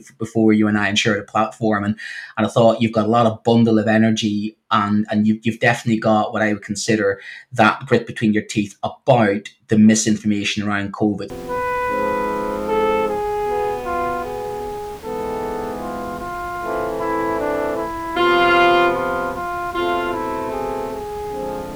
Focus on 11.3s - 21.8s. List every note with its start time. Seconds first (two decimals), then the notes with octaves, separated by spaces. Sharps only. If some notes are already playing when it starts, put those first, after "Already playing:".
Already playing: C3 F3 B3
11.50 B4
11.90 G#2 F3 G#3 C4
12.68 A4
13.07 G#4
13.45 B2 B3
13.85 F4
14.24 G#4
15.03 G#2 E3 G#3 B3 A4
15.81 F4
16.20 F4
16.60 A2 E3 A3 C4
16.99 E4
17.38 D4
17.77 E4
18.16 C3 F3 B3 F4
18.94 F4
19.34 F4
19.73 B2 A3 C4 F4
20.12 E4
20.51 G#4
20.91 G#4
21.29 D3 F3 G#3 C4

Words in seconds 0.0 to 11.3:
before you and I and shared a platform, and and I thought you've got a lot of bundle of energy, and and you you've definitely got what I would consider that grit between your teeth about the misinformation around COVID.